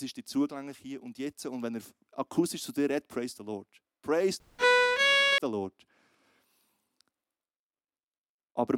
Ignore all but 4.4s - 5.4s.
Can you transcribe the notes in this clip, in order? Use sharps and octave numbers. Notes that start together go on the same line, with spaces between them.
B4
C#5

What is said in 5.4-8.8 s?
the Lord. Aber